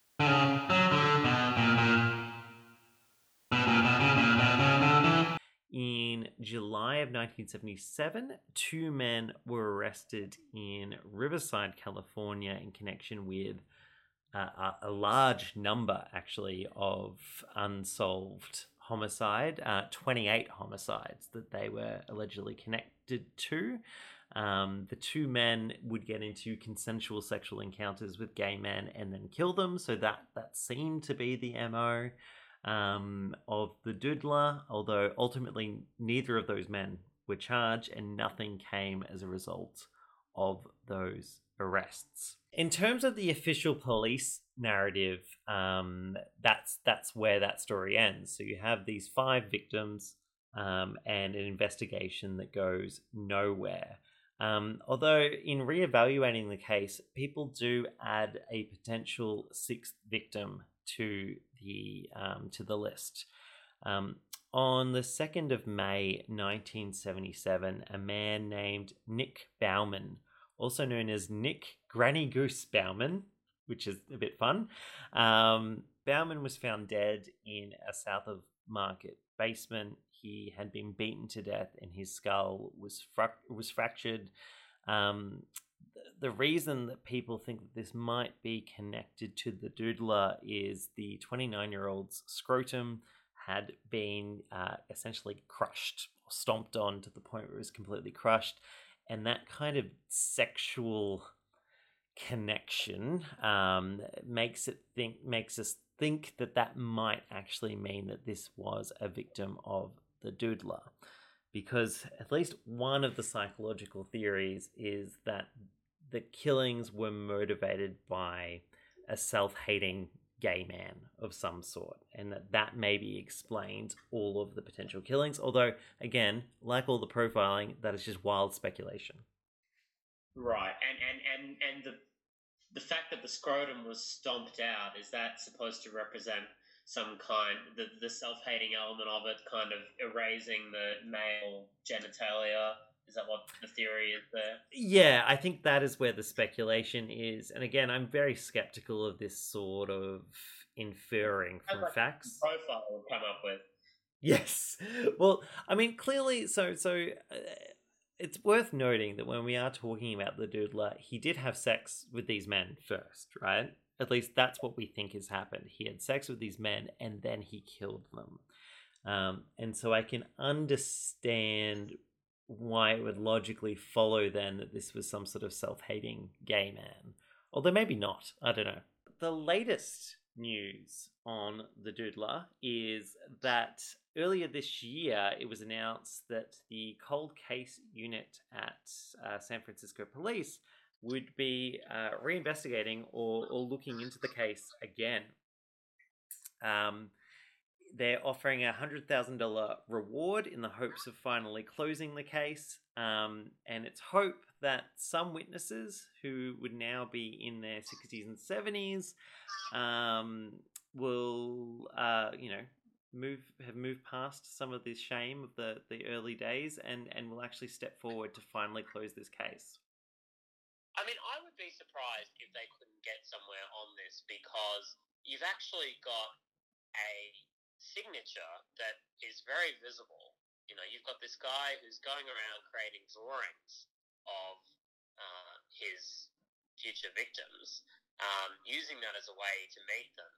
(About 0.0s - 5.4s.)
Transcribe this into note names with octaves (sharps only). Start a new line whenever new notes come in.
D3
C#3
F#3
D3
B2
A#2
A#2
B2
A#2
B2
C#3
A#2
B2
C#3
D3
E3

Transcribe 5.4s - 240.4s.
In July of 1977, two men were arrested in Riverside, California, in connection with uh, a, a large number, actually, of unsolved homicide, uh, 28 homicides that they were allegedly connected to. Um, the two men would get into consensual sexual encounters with gay men and then kill them. So that that seemed to be the mo um, of the doodler. Although ultimately neither of those men were charged, and nothing came as a result of those arrests. In terms of the official police narrative, um, that's that's where that story ends. So you have these five victims um, and an investigation that goes nowhere. Um, although, in re-evaluating the case, people do add a potential sixth victim to the um, to the list. Um, on the 2nd of May 1977, a man named Nick Bauman, also known as Nick Granny Goose Bauman, which is a bit fun, um, Bauman was found dead in a South of Market basement. He had been beaten to death, and his skull was fra- was fractured. Um, the reason that people think that this might be connected to the doodler is the 29 year old's scrotum had been uh, essentially crushed or stomped on to the point where it was completely crushed. And that kind of sexual connection um, makes it think makes us think that that might actually mean that this was a victim of the doodler because at least one of the psychological theories is that the killings were motivated by a self-hating gay man of some sort, and that that maybe explains all of the potential killings. Although, again, like all the profiling, that is just wild speculation. Right, and and and and the the fact that the scrotum was stomped out is that supposed to represent some kind the the self hating element of it, kind of erasing the male genitalia is that what the theory is there? Yeah, I think that is where the speculation is. And again, I'm very skeptical of this sort of inferring from like facts. Profile come up with. Yes. Well, I mean, clearly, so so. Uh, it's worth noting that when we are talking about the doodler, he did have sex with these men first, right? At least that's what we think has happened. He had sex with these men and then he killed them. Um, and so I can understand why it would logically follow then that this was some sort of self hating gay man. Although maybe not. I don't know. The latest news on the Doodler is that earlier this year it was announced that the cold case unit at uh, San Francisco Police would be uh, reinvestigating or, or looking into the case again. Um, they're offering a hundred thousand dollar reward in the hopes of finally closing the case. Um, and it's hope that some witnesses who would now be in their sixties and seventies um, will, uh, you know, move have moved past some of the shame of the the early days and and will actually step forward to finally close this case. I mean, I would be surprised if they couldn't get somewhere on this because you've actually got a signature that is very visible. You know, you've got this guy who's going around creating drawings of uh, his future victims, um, using that as a way to meet them.